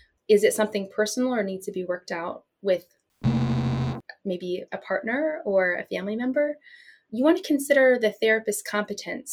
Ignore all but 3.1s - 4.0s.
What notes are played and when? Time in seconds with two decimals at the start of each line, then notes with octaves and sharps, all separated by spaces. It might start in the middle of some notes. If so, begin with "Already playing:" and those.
3.24 E1 C3 A3 A#3